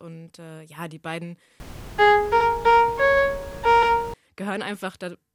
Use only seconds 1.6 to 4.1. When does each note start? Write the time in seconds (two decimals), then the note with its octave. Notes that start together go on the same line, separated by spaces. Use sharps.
1.99 G#4
2.32 A#4
2.65 A#4
2.99 C#5
3.65 A#4